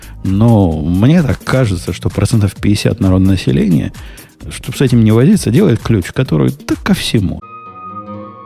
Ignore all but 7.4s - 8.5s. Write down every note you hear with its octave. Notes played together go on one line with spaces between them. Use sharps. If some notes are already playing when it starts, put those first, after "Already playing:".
A#2 D#6
F#2
G#2
G#2 D#6
A#2 C#6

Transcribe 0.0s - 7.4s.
Но мне так кажется, что процентов 50 народного населения чтобы с этим не возиться, делает ключ, который да ко всему.